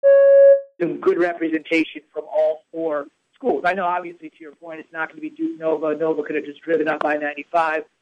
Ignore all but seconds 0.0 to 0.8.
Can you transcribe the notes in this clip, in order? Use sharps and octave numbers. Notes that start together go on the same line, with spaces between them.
C#5